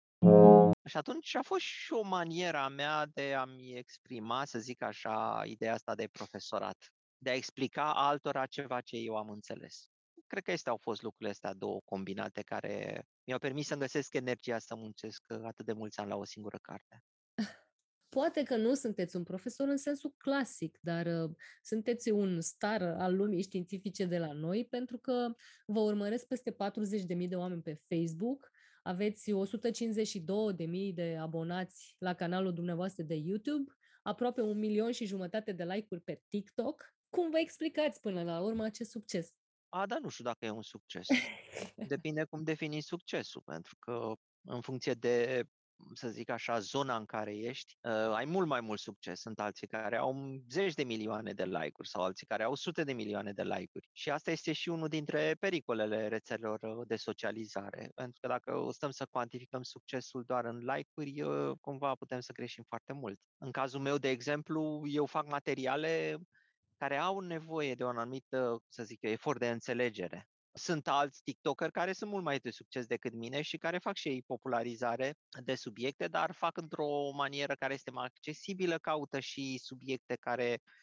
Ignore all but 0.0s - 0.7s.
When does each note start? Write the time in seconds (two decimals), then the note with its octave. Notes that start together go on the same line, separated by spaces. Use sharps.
0.23 G#2 F3
0.44 G#3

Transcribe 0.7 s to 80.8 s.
și atunci a fost și o manieră a mea de a-mi exprima, să zic așa, ideea asta de profesorat, de a explica altora ceva ce eu am înțeles cred că astea au fost lucrurile astea două combinate care mi-au permis să găsesc energia să muncesc uh, atât de mulți ani la o singură carte. Poate că nu sunteți un profesor în sensul clasic, dar uh, sunteți un star al lumii științifice de la noi pentru că vă urmăresc peste 40.000 de oameni pe Facebook, aveți 152.000 de abonați la canalul dumneavoastră de YouTube, aproape un milion și jumătate de like-uri pe TikTok. Cum vă explicați până la urmă acest succes? A, dar nu știu dacă e un succes. Depinde cum defini succesul, pentru că în funcție de, să zic așa, zona în care ești, uh, ai mult mai mult succes. Sunt alții care au zeci de milioane de like-uri sau alții care au sute de milioane de like-uri. Și asta este și unul dintre pericolele rețelelor uh, de socializare. Pentru că dacă stăm să cuantificăm succesul doar în like-uri, uh, cumva putem să greșim foarte mult. În cazul meu, de exemplu, eu fac materiale care au nevoie de un anumit, să zic eu, efort de înțelegere. Sunt alți TikTokeri care sunt mult mai de succes decât mine și care fac și ei popularizare de subiecte, dar fac într-o manieră care este mai accesibilă, caută și subiecte care,